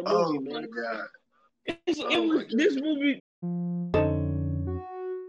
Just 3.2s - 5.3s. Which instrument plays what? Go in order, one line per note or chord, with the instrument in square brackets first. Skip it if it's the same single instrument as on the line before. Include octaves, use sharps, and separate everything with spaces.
[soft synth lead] F3
[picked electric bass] F2 C#4 [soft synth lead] D3 [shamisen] D#4 A4 C5
[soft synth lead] F#4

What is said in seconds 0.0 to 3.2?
movie, Oh man? my god. It's, it Oh, was this movie.